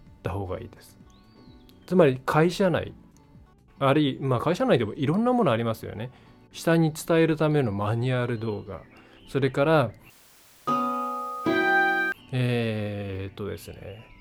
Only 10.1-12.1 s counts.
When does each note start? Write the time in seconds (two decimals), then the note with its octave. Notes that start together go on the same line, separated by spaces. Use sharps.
10.67 B3 C#4 D#6
11.46 F#3 E4 G5